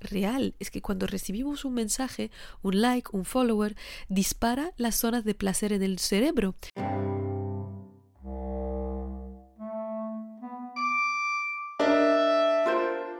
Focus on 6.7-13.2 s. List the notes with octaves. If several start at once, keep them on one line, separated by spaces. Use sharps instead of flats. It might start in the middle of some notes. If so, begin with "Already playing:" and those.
G2 C3 G3
C2
A3
B3
D6
D4 A#4 D#5 E5
F4 A#4 C5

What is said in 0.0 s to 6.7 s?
real. Es que cuando recibimos un mensaje, un like, un follower, dispara las zonas de placer en el cerebro,